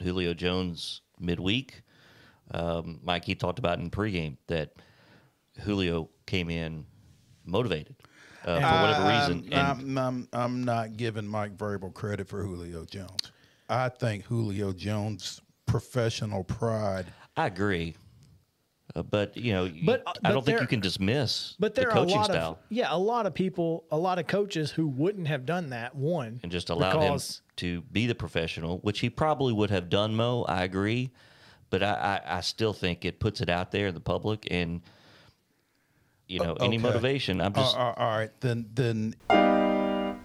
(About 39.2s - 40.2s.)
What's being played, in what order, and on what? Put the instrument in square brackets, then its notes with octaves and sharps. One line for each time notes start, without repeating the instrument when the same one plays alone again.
[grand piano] G3 B3 D#4 G4 D#5 F5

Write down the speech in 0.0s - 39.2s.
Julio Jones midweek. Um, Mike, he talked about in pregame that Julio came in motivated uh, for whatever reason. I'm, And I'm, I'm, I'm not giving Mike Vrabel credit for Julio Jones. I think Julio Jones' professional pride. I agree. Uh, but, you know, you- But, uh, I don't think there- you can dismiss But the there are a coaching lot style of yeah, a lot of people, a lot of coaches who wouldn't have done that. One and just allowed him to be the professional, which he probably would have done, Mo. I agree. But I, I, I still think it puts it out there in the public and, you know, any motivation. I'm just. Uh, uh, all right, then then